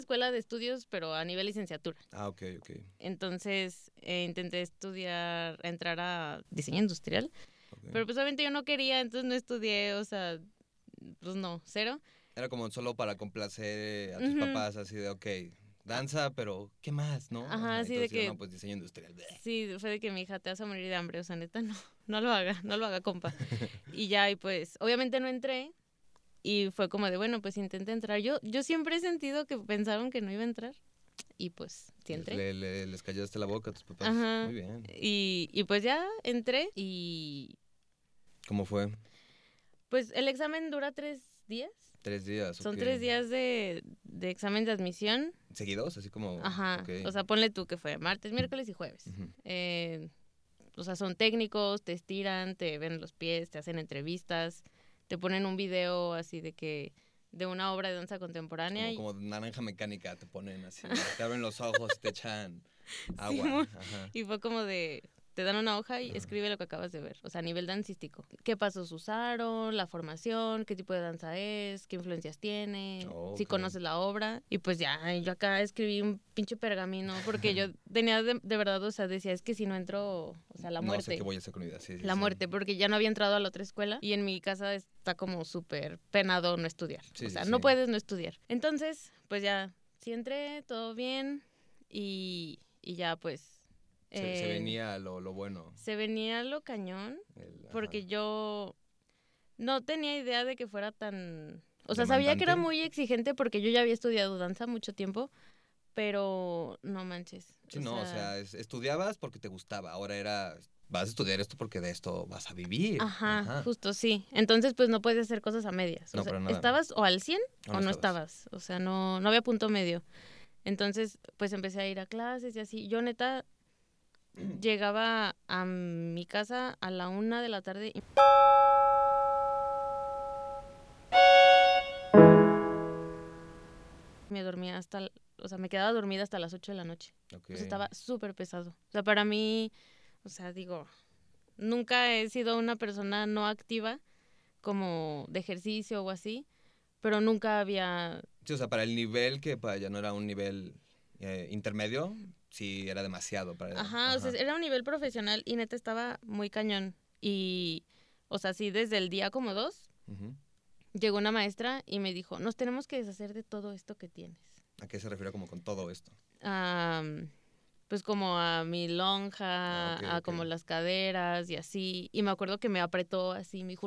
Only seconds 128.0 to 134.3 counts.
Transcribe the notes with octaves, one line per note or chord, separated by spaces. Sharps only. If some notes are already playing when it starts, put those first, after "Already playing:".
C#5 G#5 E6
C#5 F#5
E3 G#3